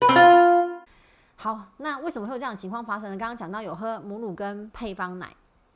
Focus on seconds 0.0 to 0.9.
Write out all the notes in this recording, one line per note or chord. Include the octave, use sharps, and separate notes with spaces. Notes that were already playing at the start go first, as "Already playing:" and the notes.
B4
C4
F4